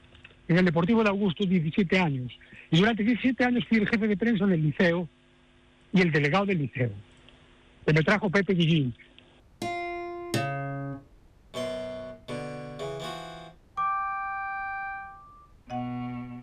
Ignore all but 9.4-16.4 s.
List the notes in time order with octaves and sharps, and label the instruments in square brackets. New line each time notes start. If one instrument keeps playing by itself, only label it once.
[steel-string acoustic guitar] F4
C#3
[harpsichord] F#2 B2 B4 C6
B2 D3
C#3 E3
E3 F3 F#4
[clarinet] G5 [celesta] D6
[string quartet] B2 [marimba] D#5 F#5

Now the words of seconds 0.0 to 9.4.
en el Deportivo de Augusto 17 años. Y durante 17 años fui el jefe de prensa del liceo y el delegado del liceo. Que me trajo Pepe Guillín.